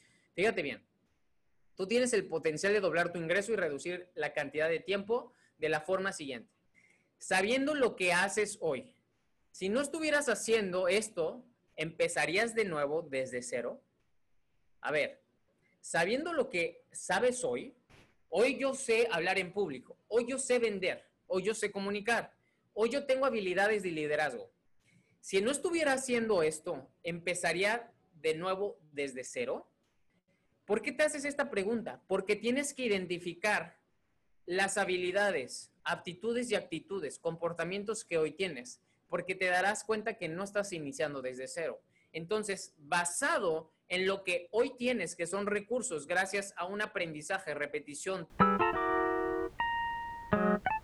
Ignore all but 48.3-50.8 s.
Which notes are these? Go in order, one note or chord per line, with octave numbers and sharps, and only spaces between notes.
G3 G#4 B4 E6
F4 A4 A5 A#5
E4 F#4 A#4 D6
A#5
F#3 G#3
F#5 A5